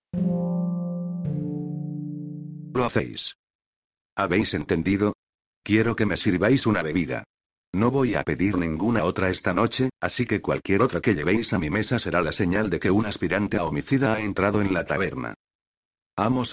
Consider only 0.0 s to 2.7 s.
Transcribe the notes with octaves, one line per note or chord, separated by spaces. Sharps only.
F3 G3
D3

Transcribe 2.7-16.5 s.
lo hacéis. ¿Habéis entendido? Quiero que me sirváis una bebida. No voy a pedir ninguna otra esta noche, así que cualquier otra que llevéis a mi mesa será la señal de que un aspirante a homicida ha entrado en la taberna. Amos